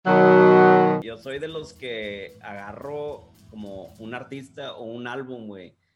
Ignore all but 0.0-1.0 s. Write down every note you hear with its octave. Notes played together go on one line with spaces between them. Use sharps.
B2 D#3 F#3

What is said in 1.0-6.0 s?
Yo soy de los que agarro como un artista o un álbum, güey.